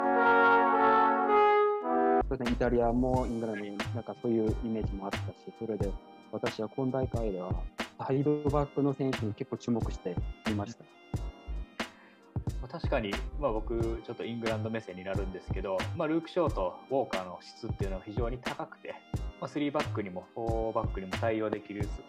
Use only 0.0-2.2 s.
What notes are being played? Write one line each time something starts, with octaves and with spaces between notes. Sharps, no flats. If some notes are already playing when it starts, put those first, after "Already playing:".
Already playing: A#3 C#4 F#4
A#4
A4
G#4
B3 E4 G4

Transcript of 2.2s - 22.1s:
そうですね、イタリアもイングランドもなんかそういうイメージもあったし、それで私は今大会ではサイドバックの選手に結構注目してみました。ま、確かに、まあ、僕、ちょっとイングランド目線になるんですけど、まあ、ルーク・ショーとウォーカーの質っていうのは非常に高くて、まあ、3バックにも4バックにも対応できるす、